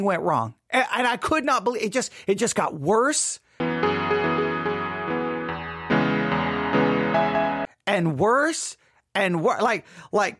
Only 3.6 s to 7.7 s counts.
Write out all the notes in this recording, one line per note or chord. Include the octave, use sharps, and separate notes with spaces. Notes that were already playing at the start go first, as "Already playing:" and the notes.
Already playing: F#2 E3 B3
F#2 G#4
G#4
E3 B3
G#4
F#2 G#4
E3 B3
E2
C#3 E3 G#3 B3
E2
C#3 E3 G#3 B3
E2 E5 G#5
E5 G#5